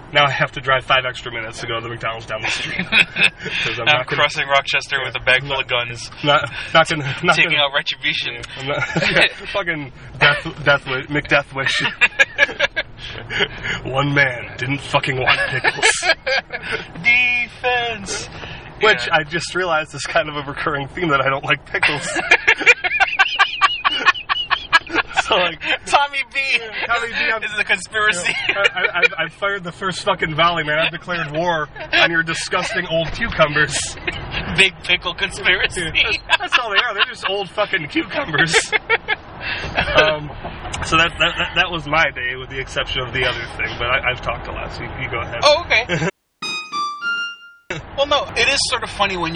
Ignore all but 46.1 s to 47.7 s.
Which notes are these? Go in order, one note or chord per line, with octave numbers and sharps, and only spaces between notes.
D#6
D6
F6